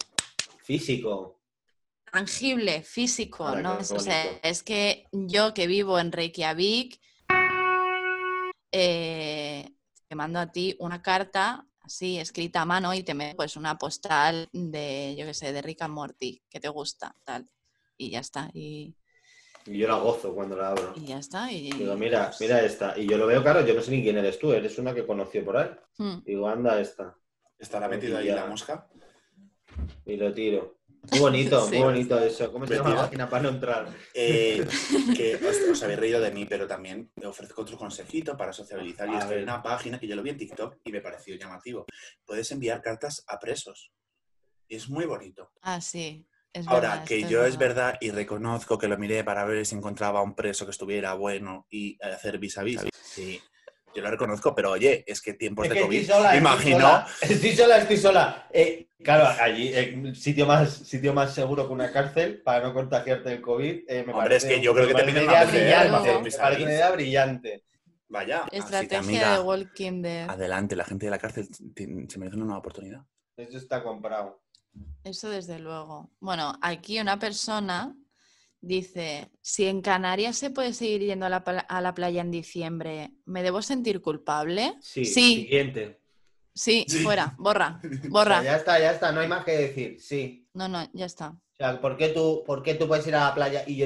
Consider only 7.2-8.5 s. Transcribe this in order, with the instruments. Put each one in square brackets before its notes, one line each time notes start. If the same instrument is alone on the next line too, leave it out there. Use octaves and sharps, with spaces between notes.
[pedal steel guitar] F#4
F#4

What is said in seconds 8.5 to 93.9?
eh, te mando a ti una carta así escrita a mano y te meto pues una postal de, yo qué sé, de Rick and Morty, que te gusta, tal. Y ya está, Y yo la gozo cuando la abro. y ya está. Y, Digo, mira, mira esta. Y yo lo veo, claro, yo no sé ni quién eres tú, eres una que conoció por ahí. Hmm. Digo, anda esta. ¿Estará metida ahí Ya. la mosca? Y lo tiro. Muy bonito, Sí. muy bonito eso. ¿Cómo se llama la página para no entrar? Eh, que os, os habéis reído de mí, pero también te ofrezco otro consejito para sociabilizar. Y es que hay una página que yo lo vi en TikTok y me pareció llamativo. Puedes enviar cartas a presos. Y es muy bonito. Ah, sí. Es Ahora, verdad, que yo es verdad y reconozco que lo miré para ver si encontraba un preso que estuviera bueno y hacer vis a vis. Sí, yo lo reconozco, pero oye, es que tiempos Es de que COVID. estoy sola, me imagino. sola. Estoy sola, estoy sola. Eh, claro, allí, eh, sitio, más, sitio más seguro que una cárcel para no contagiarte el COVID. eh, me Hombre, parece es que yo creo que te piden una idea brillante. Me parece una idea. Vaya, así que, Estrategia amiga, de Walking Dead. adelante, la gente de la cárcel se merece una nueva oportunidad. Eso está comprado. Eso desde luego. Bueno, aquí una persona dice, si en Canarias se puede seguir yendo a la, a la playa en diciembre, ¿me debo sentir culpable? Sí, sí, siguiente. sí, Sí. fuera, borra, O sea, borra. ya está, ya está, no hay más que decir. Sí. No, no, ya está. O sea, ¿por qué, tú, ¿por qué tú puedes ir a la playa y yo